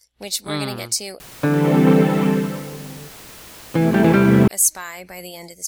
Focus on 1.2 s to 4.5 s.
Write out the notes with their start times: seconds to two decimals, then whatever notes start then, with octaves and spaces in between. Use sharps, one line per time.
1.42 D3 E3 G3 C4 A4
3.74 E2 C3 E3 A3 E4
3.94 G3
4.04 E3
4.14 G3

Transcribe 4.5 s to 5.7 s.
a spy by the end of this